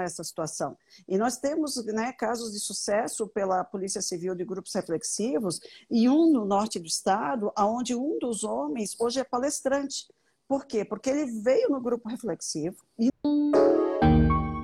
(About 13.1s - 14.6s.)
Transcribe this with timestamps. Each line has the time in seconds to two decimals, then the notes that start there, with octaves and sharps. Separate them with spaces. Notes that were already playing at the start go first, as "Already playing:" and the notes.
13.25 D4
13.53 E4 F#4 G#4 A4 C#5 D#5
14.02 B1 E2 D#3 A#3 D#4 G5
14.30 C#6